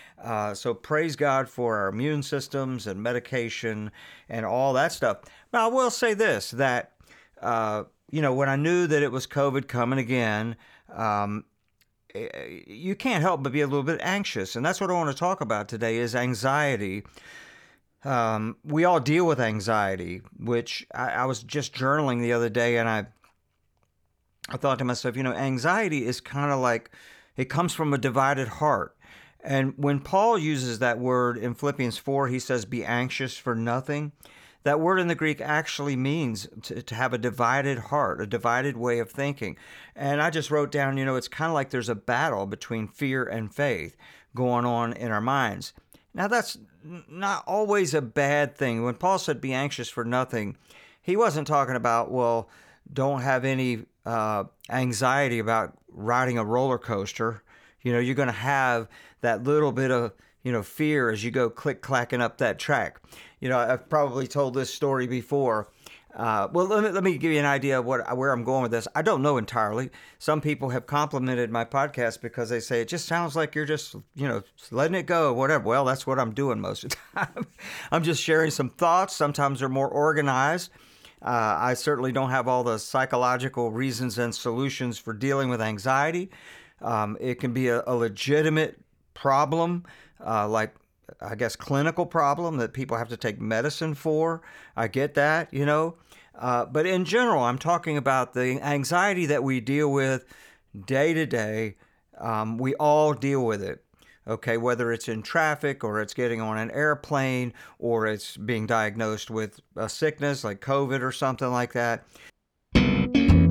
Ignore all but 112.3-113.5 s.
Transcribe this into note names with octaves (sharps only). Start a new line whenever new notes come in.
F#1 C2 A#2 B3
D2 A#3 C#4
F2 E3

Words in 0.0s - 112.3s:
Uh, so praise God for our immune systems and medication and all that stuff. Now, I will say this that, uh, you know, when I knew that it was COVID coming again, um, you can't help but be a little bit anxious. And that's what I want to talk about today is anxiety. Um, we all deal with anxiety, which I, I was just journaling the other day, and I I thought to myself, you know, anxiety is kind of like it comes from a divided heart. And when Paul uses that word in Philippians 4, he says, be anxious for nothing. That word in the Greek actually means to, to, have a divided heart, a divided way of thinking. And I just wrote down, you know, it's kind of like there's a battle between fear and faith going on in our minds. Now, that's not always a bad thing. When Paul said, be anxious for nothing, he wasn't talking about, well, don't have any uh, anxiety about riding a roller coaster. You know, you're going to have that little bit of, you know, fear as you go click clacking up that track. You know, I've probably told this story before. Uh, well, let me, let me give you an idea of what where I'm going with this. I don't know entirely. Some people have complimented my podcast because they say it just sounds like you're just you know letting it go, whatever. Well, that's what I'm doing most of the time. I'm just sharing some thoughts. Sometimes they're more organized. Uh, I certainly don't have all the psychological reasons and solutions for dealing with anxiety. Um, it can be a, a legitimate problem, uh, like I guess, clinical problem that people have to take medicine for. I get that, you know. Uh, but in general, I'm talking about the anxiety that we deal with day to day. Um, we all deal with it. Okay, whether it's in traffic or it's getting on an airplane or it's being diagnosed with a sickness like COVID or something like that,